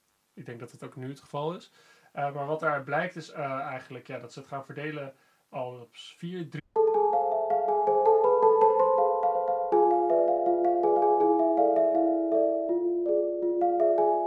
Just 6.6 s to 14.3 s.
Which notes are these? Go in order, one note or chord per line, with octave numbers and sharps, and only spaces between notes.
G#4 A4 A5
A5
G#4 G#5
C5 F5
E5
G#4 F5
G#4 G#5
G#4 C5 G#5
A4 A5
G#4 B4 B5
A4 A5
A4 C5 A5
C5 C6
G#4 F5
F5
C5
F5
F4 G#4 G#5
F5
B4 D5 E5
F5
F4 F5
F5
G#4 B4 D5 G#5
F5
G#4 G#5
E4 G#4 G#5
E5
A4 D5 F5
E5
E4 F5
A4 D5 E5
F4
G#4 D5
F4
F5
G#4 D5 E5
G#4 G#5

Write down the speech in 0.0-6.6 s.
Ik denk dat het ook nu het geval is. Uh, maar wat daaruit blijkt is uh, eigenlijk ja, dat ze het gaan verdelen al op 4-3-3-2.